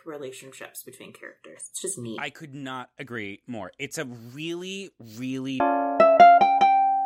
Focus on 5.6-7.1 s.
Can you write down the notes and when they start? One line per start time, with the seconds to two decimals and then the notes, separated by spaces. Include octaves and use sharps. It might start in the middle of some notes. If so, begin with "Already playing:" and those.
Already playing: C#4 F4 A4 D5
6.00 E5
6.20 F5
6.41 G5
6.61 G5